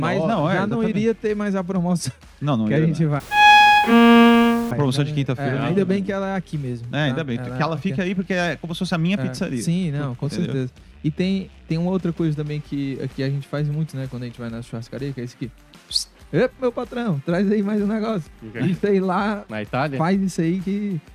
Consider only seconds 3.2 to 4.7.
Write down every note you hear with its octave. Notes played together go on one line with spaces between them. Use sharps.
G#5
A#3